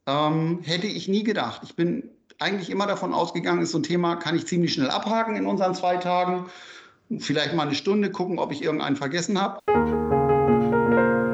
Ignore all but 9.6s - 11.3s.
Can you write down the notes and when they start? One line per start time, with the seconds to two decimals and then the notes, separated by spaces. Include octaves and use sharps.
9.68 G#4
9.74 D#2 A#4
9.92 G#4
10.10 C#3 G#4
10.29 G#4
10.48 A#2 G#4
10.72 A#4
10.86 A#2
10.92 A#4
10.97 C5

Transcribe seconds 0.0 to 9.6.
Ähm, hätte ich nie gedacht. Ich bin eigentlich immer davon ausgegangen, ist so ein Thema, kann ich ziemlich schnell abhaken in unseren zwei Tagen. Vielleicht mal eine Stunde gucken, ob ich irgendeinen vergessen habe.